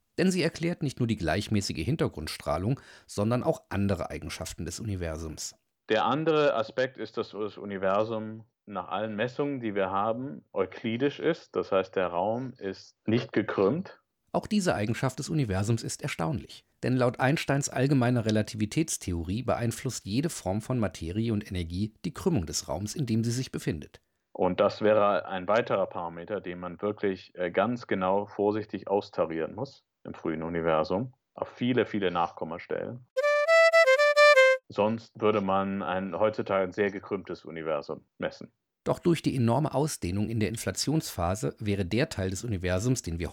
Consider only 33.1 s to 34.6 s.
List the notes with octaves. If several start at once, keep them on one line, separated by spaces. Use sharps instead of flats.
C5
D5
E5
E5
C5
D5
D5
C5